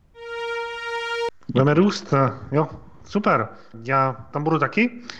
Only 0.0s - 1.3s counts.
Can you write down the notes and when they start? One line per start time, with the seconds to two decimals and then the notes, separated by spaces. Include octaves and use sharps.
0.14 A#4
0.68 A#4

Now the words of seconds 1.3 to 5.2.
Budeme růst, jo, super. Já tam budu taky